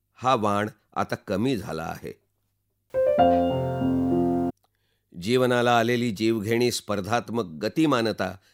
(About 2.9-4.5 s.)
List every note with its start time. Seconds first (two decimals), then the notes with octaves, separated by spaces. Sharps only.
2.94 C5
3.06 D5
3.18 F2 C5 F5
3.50 C3
3.81 F2
4.11 F3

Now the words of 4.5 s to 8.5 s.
जीवनाला आलेली जीवघेणी स्पर्धात्मक गतिमानता